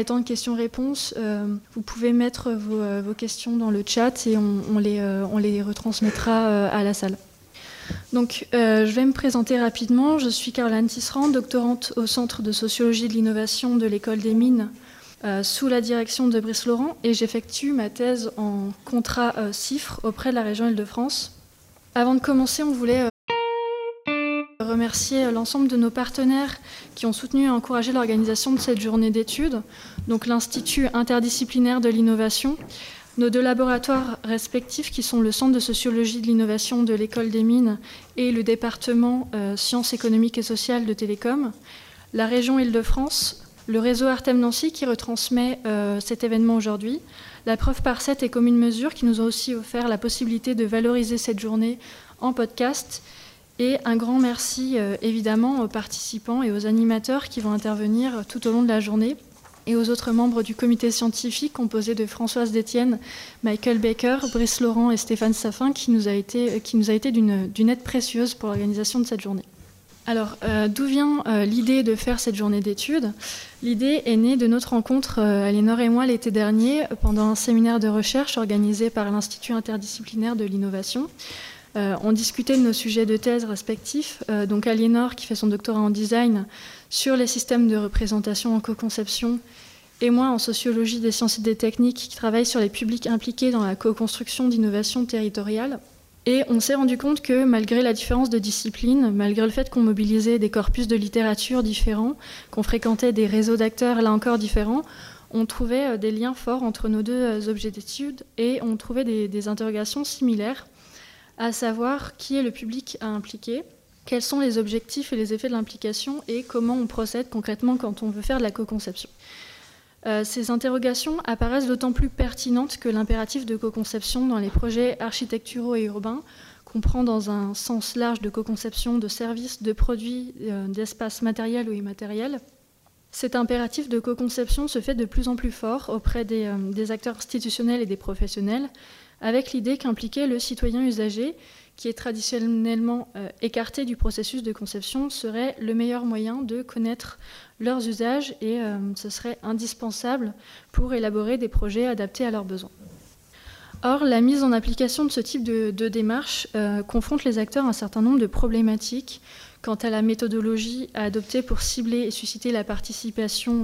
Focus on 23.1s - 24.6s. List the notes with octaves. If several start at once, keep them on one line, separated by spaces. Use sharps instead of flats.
A#4
D4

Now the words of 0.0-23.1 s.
les temps de questions-réponses, euh, vous pouvez mettre euh, vos, questions dans le chat et on, les, euh, on les, retransmettra à la salle. Donc, je vais me présenter rapidement. Je suis Caroline Tisserand, doctorante au Centre de sociologie de l'innovation de l'École des mines sous la direction de Brice Laurent et j'effectue ma thèse en contrat CIFRE auprès de la région Île-de-France. Avant de commencer, on voulait